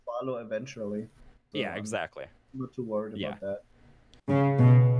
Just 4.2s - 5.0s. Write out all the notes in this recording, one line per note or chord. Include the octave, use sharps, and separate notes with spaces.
C#3
B2